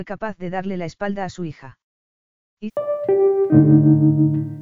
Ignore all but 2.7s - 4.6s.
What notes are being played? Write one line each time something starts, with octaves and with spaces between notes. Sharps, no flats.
D5
G4
A2 D3 D#4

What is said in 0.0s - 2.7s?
capaz de darle la espalda a su hija. ¿Y